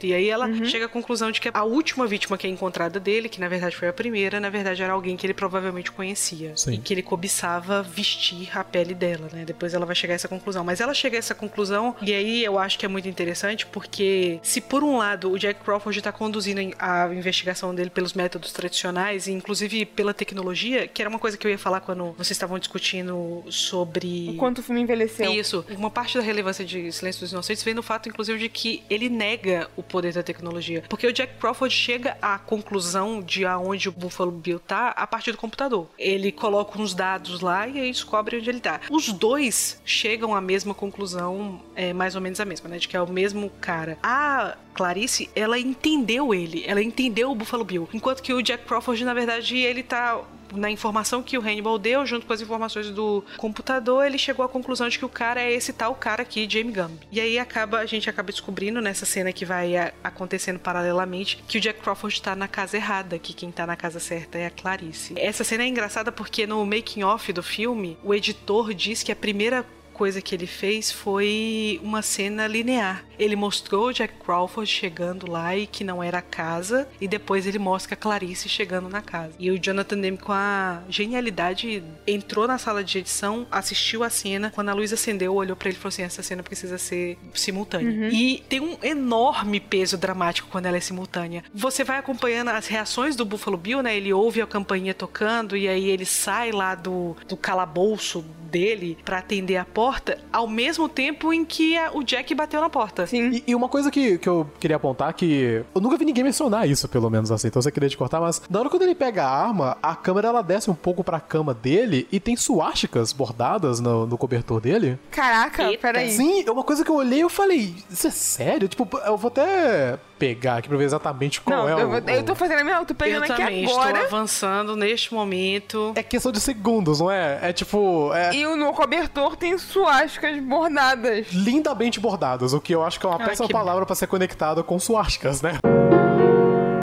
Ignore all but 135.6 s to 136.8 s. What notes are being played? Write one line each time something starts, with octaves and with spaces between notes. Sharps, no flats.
D#2 C#3 F#3 A#3
F4 G#4
F#4 A#4